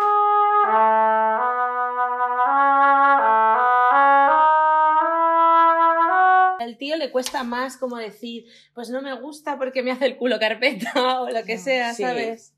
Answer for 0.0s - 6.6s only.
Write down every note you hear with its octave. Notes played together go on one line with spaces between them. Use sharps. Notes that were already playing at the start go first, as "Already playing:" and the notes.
Already playing: G#4
A3
B3
C#4
A3
B3
C#4
D#4
E4
F#4